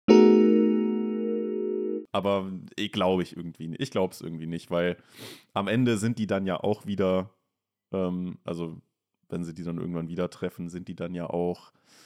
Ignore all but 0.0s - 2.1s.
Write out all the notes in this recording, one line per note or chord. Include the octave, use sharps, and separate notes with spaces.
A3 B3 D#4 F#4 G#4 A#4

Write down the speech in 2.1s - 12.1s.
Aber ich glaube ich irgendwie nicht. Ich glaube es irgendwie nicht, weil am Ende sind die dann ja auch wieder ähm, also, wenn sie die dann irgendwann wieder treffen, sind die dann ja auch,